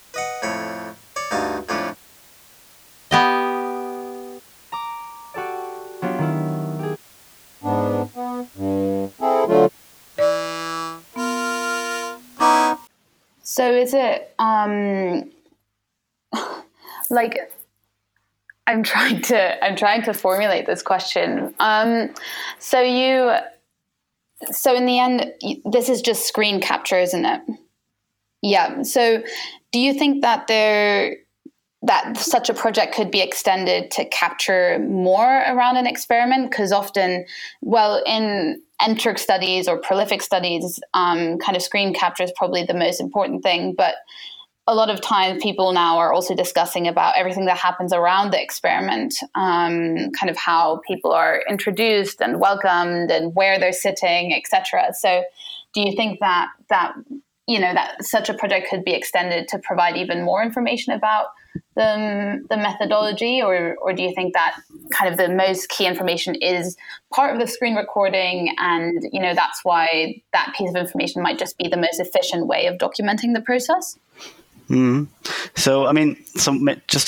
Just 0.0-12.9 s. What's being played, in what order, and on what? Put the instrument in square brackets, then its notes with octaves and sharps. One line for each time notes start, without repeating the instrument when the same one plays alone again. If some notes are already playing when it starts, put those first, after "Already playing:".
[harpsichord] B4 D#5 F#5
F2 A2 C#5 B5
C#5 D5
D2 G2 D#4 F5 A5
F2 A2 C#4 D4 F4
[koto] B3 G4 D#5
[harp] A#5 D6
F#4 G4 A4 D5
F#3 B3 D4 F4 G4
D#3 E4
G4 G#4
[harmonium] G#2 B3 D4
B3
G2
C4 E4 G#4 A4
D3 F#3 A3 F4
[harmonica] E3 [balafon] D5
[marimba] B3 [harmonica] F4 A#4
[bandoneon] B3 D#4 [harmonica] C#4 E4 [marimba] A#5 B5 D6